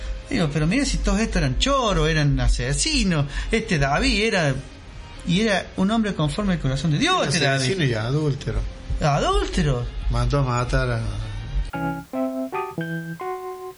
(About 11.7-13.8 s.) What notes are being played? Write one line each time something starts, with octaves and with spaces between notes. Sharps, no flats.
C2 E3 C#4 G#5 F6
C4 E5
F#4 G4 A5 D6 D#6
E3 G6
F#4 C6